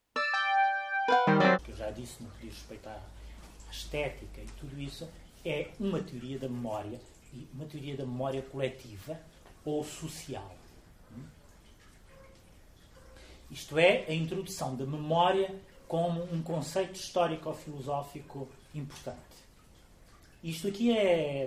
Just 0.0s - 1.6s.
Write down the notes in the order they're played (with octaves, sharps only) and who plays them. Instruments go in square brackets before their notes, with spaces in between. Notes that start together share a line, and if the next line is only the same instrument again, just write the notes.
[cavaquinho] D5 [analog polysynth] E6
[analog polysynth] G5
[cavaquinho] B4 F5 F#5
[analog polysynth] D#3 G3 [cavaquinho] C5
[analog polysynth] F#3 C4 [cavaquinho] D5 G5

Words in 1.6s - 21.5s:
que eu já disse no que diz respeito à estética e tudo isso, é uma teoria da memória, e uma teoria da memória coletiva ou social. Isto é, a introdução da memória como um conceito histórico-filosófico importante. Isto aqui é,